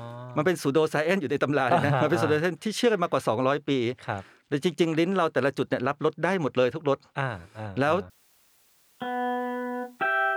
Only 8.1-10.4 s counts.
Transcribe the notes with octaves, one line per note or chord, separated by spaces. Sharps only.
B3
G4 E5 G5